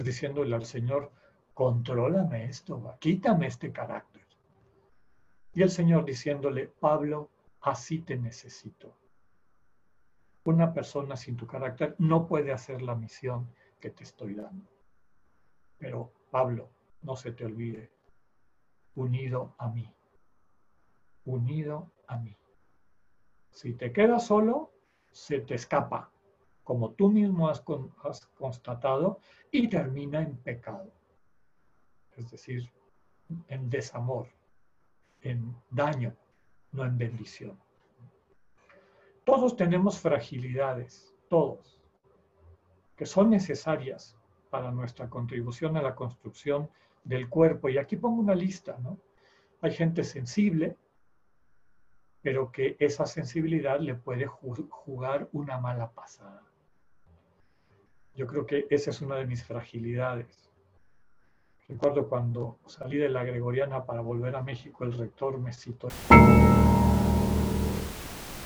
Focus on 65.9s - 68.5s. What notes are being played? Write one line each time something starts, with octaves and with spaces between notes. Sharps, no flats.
D#1 D2 A#5 E6 C7 C#7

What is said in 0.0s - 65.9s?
diciéndole al Señor, contrólame esto, quítame este carácter. Y el Señor diciéndole, Pablo, así te necesito. Una persona sin tu carácter no puede hacer la misión que te estoy dando. Pero, Pablo, no se te olvide, unido a mí, unido a mí. Si te quedas solo, se te escapa, como tú mismo has, has constatado, y termina en pecado, es decir, en desamor en daño, no en bendición. Todos tenemos fragilidades, todos, que son necesarias para nuestra contribución a la construcción del cuerpo. Y aquí pongo una lista, ¿no? Hay gente sensible, pero que esa sensibilidad le puede jugar una mala pasada. Yo creo que esa es una de mis fragilidades. Recuerdo cuando salí de la Gregoriana para volver a México, el rector me citó